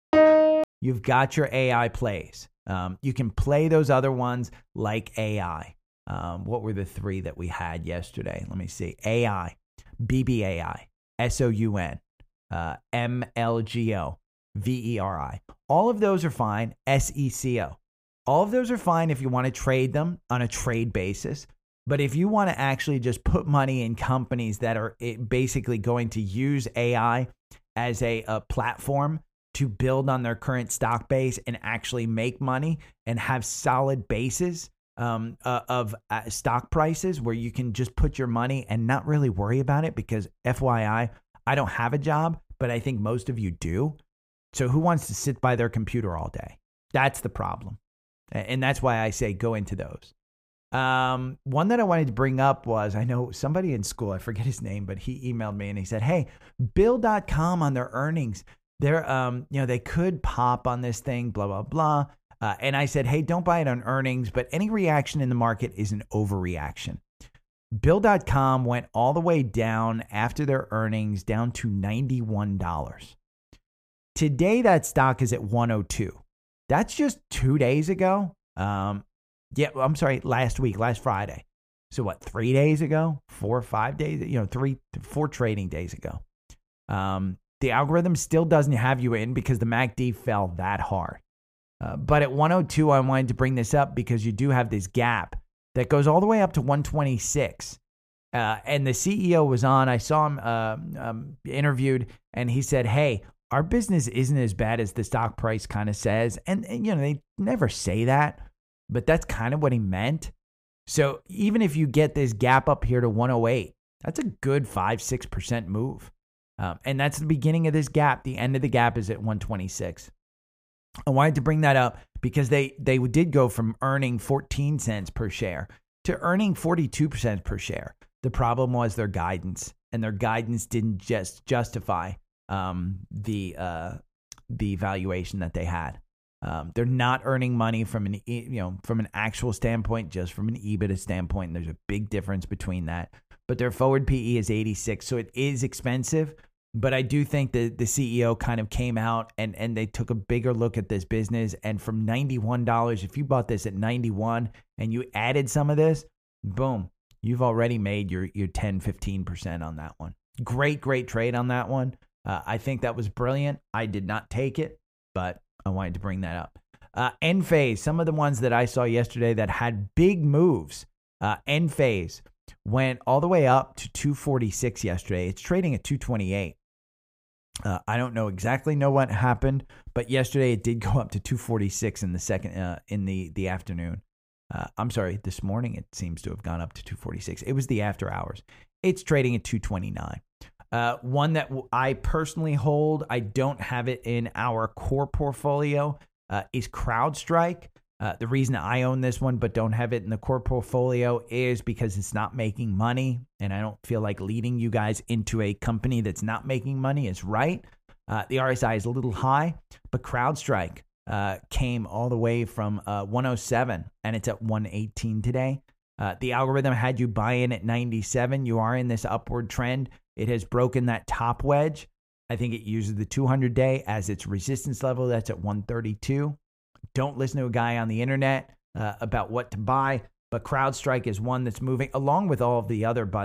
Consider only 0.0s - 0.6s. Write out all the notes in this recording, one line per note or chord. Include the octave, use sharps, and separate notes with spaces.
D#4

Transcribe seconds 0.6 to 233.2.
You've got your AI plays. Um, you can play those other ones like AI. Um, what were the three that we had yesterday? Let me see. AI, BBAI, SOUN, uh, MLGO, VERI. All of those are fine. SECO. All of those are fine if you want to trade them on a trade basis. But if you want to actually just put money in companies that are eh, basically going to use AI as a, a platform to build on their current stock base and actually make money and have solid bases um, uh, of uh, stock prices where you can just put your money and not really worry about it because FYI, I don't have a job, but I think most of you do. So who wants to sit by their computer all day? That's the problem. And that's why I say go into those. Um, one that I wanted to bring up was I know somebody in school, I forget his name, but he emailed me and he said, Hey, Bill.com on their earnings, they're um, you know, they could pop on this thing, blah, blah, blah. Uh, and I said, hey, don't buy it on earnings, but any reaction in the market is an overreaction. Bill.com went all the way down after their earnings, down to $91. Today, that stock is at 102. That's just two days ago. Um, yeah, I'm sorry, last week, last Friday. So what, three days ago, four or five days, you know, three, four trading days ago. Um, the algorithm still doesn't have you in because the MACD fell that hard. Uh, but at 102, I wanted to bring this up because you do have this gap that goes all the way up to 126. Uh, and the CEO was on. I saw him uh, um, interviewed, and he said, "Hey, our business isn't as bad as the stock price kind of says. And, and, you know, they never say that, but that's kind of what he meant. So even if you get this gap up here to 108, that's a good five, 6% move. Um, and that's the beginning of this gap. The end of the gap is at 126. I wanted to bring that up because they, they did go from earning 14 cents per share to earning 42 cents per share. The problem was their guidance, and their guidance didn't just justify um, the uh, the valuation that they had. Um, they're not earning money from an you know from an actual standpoint, just from an EBITDA standpoint. And there's a big difference between that. But their forward PE is 86, so it is expensive. But I do think that the CEO kind of came out and and they took a bigger look at this business. And from $91, if you bought this at 91 and you added some of this, boom, you've already made your your 10, 15% on that one. Great, great trade on that one. Uh, I think that was brilliant. I did not take it, but I wanted to bring that up. Uh, Enphase, some of the ones that I saw yesterday that had big moves. Uh, Enphase went all the way up to 246 yesterday. It's trading at 228. Uh, I don't know exactly know what happened, but yesterday it did go up to 246 in the second uh, in the the afternoon. Uh, I'm sorry, this morning it seems to have gone up to 246. It was the after hours. It's trading at 229. Uh, one that I personally hold, I don't have it in our core portfolio, uh, is CrowdStrike. Uh, the reason I own this one but don't have it in the core portfolio is because it's not making money. And I don't feel like leading you guys into a company that's not making money is right. Uh, the RSI is a little high, but CrowdStrike uh, came all the way from uh, 107 and it's at 118 today. Uh, the algorithm had you buy in at 97. You are in this upward trend. It has broken that top wedge. I think it uses the 200 day as its resistance level. That's at 132. Don't listen to a guy on the internet uh, about what to buy, but CrowdStrike is one that's moving along with all of the other, by